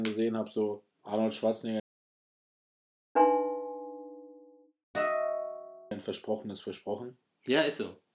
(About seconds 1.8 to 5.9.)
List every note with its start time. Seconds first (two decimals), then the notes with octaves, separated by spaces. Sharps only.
3.15 D4 D#4 B4 E5 G#5 C6
4.95 F#4 D#5 E5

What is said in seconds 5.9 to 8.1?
ein Versprochenes Versprochen. Ja, ist so.